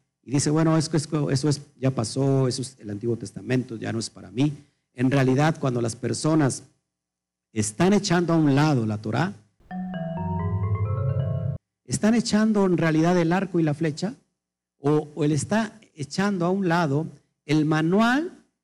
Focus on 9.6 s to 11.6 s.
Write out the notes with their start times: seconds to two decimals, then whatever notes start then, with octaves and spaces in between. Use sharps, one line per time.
9.71 F#3
9.94 E3
10.17 F#2
10.39 G#2
10.63 A2
10.75 A2
10.85 C3
10.97 C#3
11.09 D#3
11.20 E3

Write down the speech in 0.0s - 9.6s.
y dice, bueno, eso, eso es, ya pasó, eso es el Antiguo Testamento, ya no es para mí. En realidad, cuando las personas están echando a un lado la Torah,